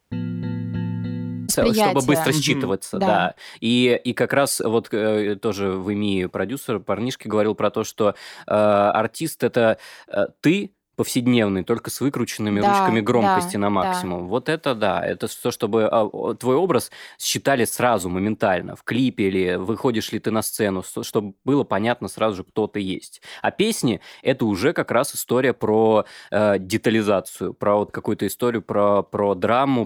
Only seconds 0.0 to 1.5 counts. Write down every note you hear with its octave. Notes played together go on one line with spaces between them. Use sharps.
A2 F3 B3
A2 F3 B3
A2 F3 B3
A2 F3 B3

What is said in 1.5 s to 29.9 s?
чтобы быстро считываться, Да. да. И, и как раз вот э, тоже в ИМИ продюсер, парнишки говорил про то, что э, артист это э, ты, повседневный, только с выкрученными Да, ручками громкости да, на да. максимум. Вот это да, это то, чтобы а, твой образ считали сразу, моментально, в клипе или выходишь ли ты на сцену, чтобы было понятно сразу же, кто ты есть. А песни– это уже как раз история про э, детализацию, про вот какую-то историю, про, про драму,